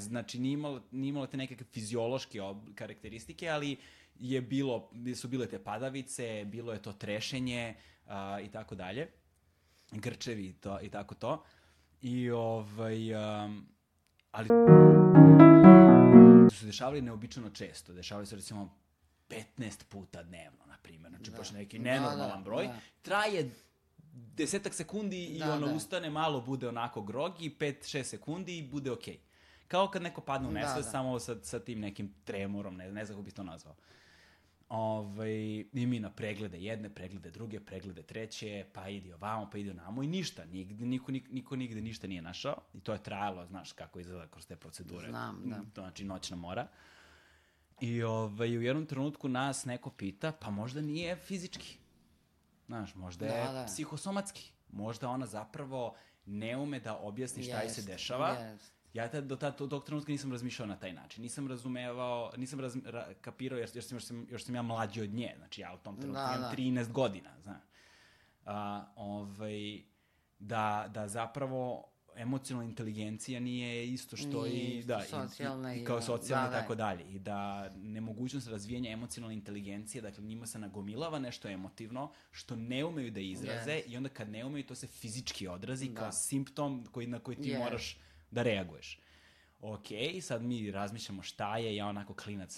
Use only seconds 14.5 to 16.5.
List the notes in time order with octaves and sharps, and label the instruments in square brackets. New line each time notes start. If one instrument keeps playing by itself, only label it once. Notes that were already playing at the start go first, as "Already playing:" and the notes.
Already playing: [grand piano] A#3
[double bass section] D#3 [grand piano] F#3
[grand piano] F#3
[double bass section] D#3 [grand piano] C#4
[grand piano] E4
[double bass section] F#3 [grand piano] E4
[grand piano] B2
[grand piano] F#3 [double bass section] A#3